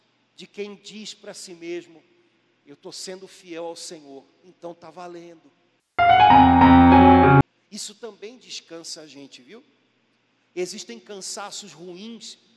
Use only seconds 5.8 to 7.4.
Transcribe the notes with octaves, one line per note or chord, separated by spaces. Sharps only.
F5
F#5
G#5
F2 A#5
F2 A#5
F#3 G#5
C#3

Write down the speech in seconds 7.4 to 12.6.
Isso também descansa a gente, viu? Existem cansaços ruins